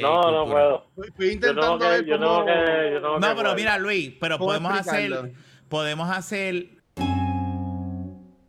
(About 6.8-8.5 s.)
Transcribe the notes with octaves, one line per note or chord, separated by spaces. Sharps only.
F#2 C4 G#5